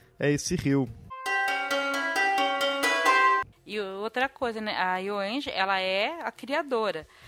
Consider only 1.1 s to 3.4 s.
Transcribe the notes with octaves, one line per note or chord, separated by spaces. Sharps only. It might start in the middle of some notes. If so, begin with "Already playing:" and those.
Already playing: C5 C6
G4
C#4
C#4
E4
G4
C#4
C#4
E4 B4 B5
G4 C5 C6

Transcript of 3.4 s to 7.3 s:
E outra coisa, né? A Yoange, ela é a criadora.